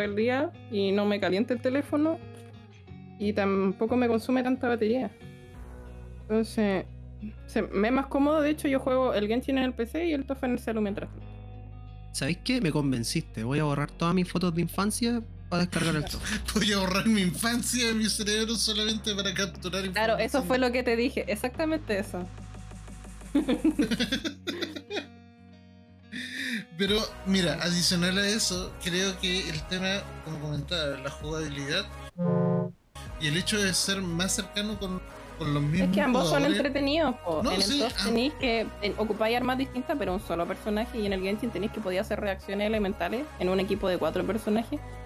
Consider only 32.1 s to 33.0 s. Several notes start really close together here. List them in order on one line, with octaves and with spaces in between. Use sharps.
F3 D3 B2